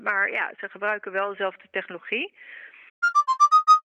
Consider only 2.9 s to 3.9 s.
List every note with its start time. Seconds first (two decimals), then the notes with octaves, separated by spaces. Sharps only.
3.02 F6
3.14 D6
3.27 C6
3.39 D6
3.51 D#6
3.67 D#6